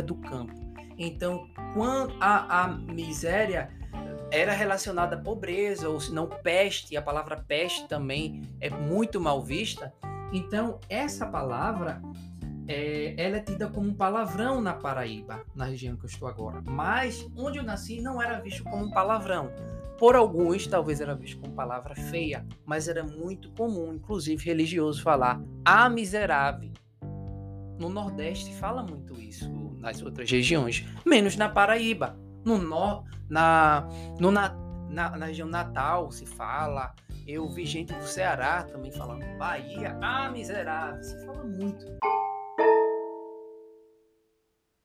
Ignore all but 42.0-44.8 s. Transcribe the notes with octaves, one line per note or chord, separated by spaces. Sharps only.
G#4 G5 A5 C6
E4 A4 D#5 E5 A5 A#5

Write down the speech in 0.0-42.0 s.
do campo. Então, quando a, a miséria era relacionada à pobreza, ou se não peste, a palavra peste também é muito mal vista. Então, essa palavra é, ela é tida como um palavrão na Paraíba, na região que eu estou agora. Mas onde eu nasci não era visto como um palavrão. Por alguns, talvez era visto como palavra feia, mas era muito comum, inclusive religioso, falar a miserável. No Nordeste fala muito isso, nas outras regiões, menos na Paraíba. No, no na, no, na, na, na região Natal se fala, eu vi gente do Ceará também falando Bahia, ah, miserável, se fala muito.